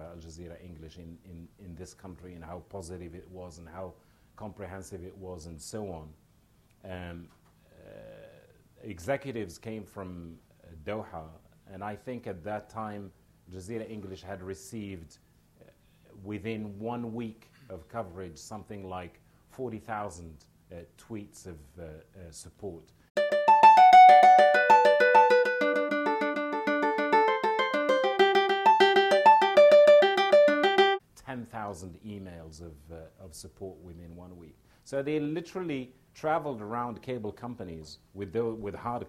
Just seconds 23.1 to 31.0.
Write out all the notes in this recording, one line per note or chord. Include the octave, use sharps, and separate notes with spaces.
D5
D5
A5
A5
F#5
F#5
D5
F#5
D5
B4
A5
D5
B4
A5
B4
B4
D4
D4
D4
A4
D4
D4
A4
D4
A4
D4
A4
C5
A4
C5
D4
C5
G4
G4
G4
G4
A5
G4
G4
D5
A5
G4
D5
D5
D5
G4
G4
D5
D4
G4
G4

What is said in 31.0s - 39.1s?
10,000 emails of, uh, of support within one week. So they literally traveled around cable companies with, tho- with hard